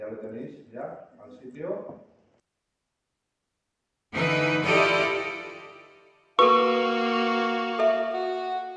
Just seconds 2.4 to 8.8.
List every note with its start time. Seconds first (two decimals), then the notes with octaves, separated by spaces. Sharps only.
4.13 D3 E3 D#4 B4
4.65 E4 F4 G4 A4 D5 D#5
6.39 A#3 F#4 A4 B4 F5 C#6
7.79 A4 E5
8.13 F#4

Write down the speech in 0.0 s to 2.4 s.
ya lo tenéis ya al sitio